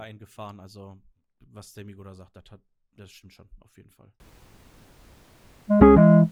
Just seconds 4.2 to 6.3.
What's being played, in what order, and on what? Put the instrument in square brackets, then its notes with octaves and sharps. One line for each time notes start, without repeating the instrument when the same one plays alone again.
[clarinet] G#3
[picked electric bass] C2 G#3 C#4 [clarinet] G#4
[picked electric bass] E3 [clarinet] G#3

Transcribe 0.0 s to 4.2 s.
eingefahren, also was der Migo da sagt, das, hat, das stimmt schon, auf jeden Fall.